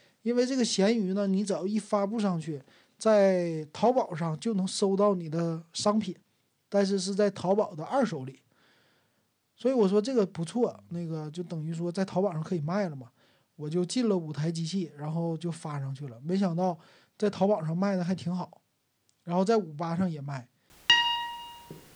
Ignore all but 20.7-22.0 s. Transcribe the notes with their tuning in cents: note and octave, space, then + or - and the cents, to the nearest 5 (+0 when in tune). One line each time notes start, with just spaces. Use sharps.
A#5 +25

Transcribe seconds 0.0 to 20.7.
因为这个闲鱼呢，你只要一发布上去，在淘宝上就能搜到你的商品。但是是在淘宝的二手里，所以我说这个不错，那个就等于说在淘宝上可以卖了嘛。我就进了五台机器，然后就发上去了。没想到在淘宝上卖的还挺好，然后在五八上也卖，